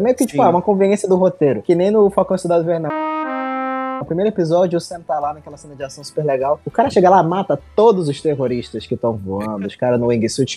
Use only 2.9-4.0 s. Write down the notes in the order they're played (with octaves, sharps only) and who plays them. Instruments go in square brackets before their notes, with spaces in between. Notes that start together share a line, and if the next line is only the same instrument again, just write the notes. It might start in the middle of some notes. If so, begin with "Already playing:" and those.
Already playing: [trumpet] D#4
C4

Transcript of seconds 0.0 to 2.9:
Meio que, tipo, ah, uma conveniência do roteiro. Que nem no Falcão e Cidade Invernal.